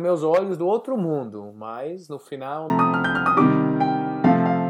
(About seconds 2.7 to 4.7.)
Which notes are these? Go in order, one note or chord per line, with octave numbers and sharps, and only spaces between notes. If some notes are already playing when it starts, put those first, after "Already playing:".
Already playing: C3 F3 A3 A#5
D#6
F6
G6
F6
D#6
C3 D#3 G3 D6
G5
C3 F3 A3 F5
F5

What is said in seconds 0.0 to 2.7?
meus olhos do outro mundo, mas no final